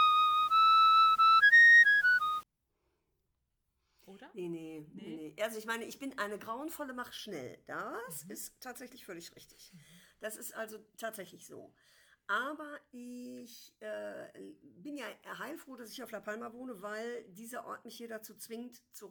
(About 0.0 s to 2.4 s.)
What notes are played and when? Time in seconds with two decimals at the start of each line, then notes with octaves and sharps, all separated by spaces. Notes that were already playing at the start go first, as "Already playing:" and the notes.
Already playing: D#6
0.50 E6
1.18 E6
1.42 G#6
1.52 A#6
1.85 G#6
2.03 F#6
2.20 D#6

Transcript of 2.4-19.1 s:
Oder? Nee, nee, nee, nee. Also ich meine, ich bin eine grauenvolle Mach schnell. Das mhm. ist tatsächlich völlig richtig. Das ist also tatsächlich so. Aber ich äh, bin ja heilfroh, dass ich auf La Palma wohne, weil dieser Ort mich hier dazu zwingt, zur